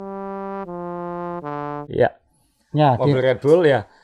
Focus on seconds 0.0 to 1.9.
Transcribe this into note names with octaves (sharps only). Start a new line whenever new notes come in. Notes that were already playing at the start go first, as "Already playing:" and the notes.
Already playing: G3
F3
D3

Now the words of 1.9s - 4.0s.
Ya, Ya, di- mobil Red Bull ya.